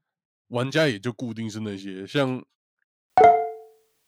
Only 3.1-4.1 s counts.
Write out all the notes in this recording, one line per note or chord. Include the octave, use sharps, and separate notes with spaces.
A4 F5 F#5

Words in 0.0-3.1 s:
玩家也就固定是那些像